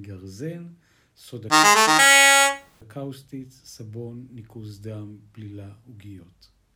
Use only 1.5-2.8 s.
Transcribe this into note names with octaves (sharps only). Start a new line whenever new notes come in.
D#3
G#3
A3
D#3
C#4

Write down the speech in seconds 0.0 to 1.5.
גרזן, סודה